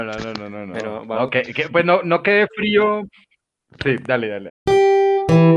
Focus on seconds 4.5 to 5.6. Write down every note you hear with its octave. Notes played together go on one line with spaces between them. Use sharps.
G4
E3